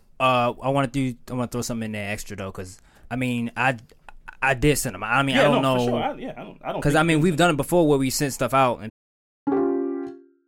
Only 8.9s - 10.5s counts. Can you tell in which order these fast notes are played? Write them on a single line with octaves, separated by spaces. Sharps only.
C#4 G4 F4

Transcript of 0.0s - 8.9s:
uh I want to do. I want to throw something in there extra though because I mean I I did send them. I mean I don't no, know. for sure. I, yeah, I don't. I don't Because I mean, we've done it before where we sent stuff out and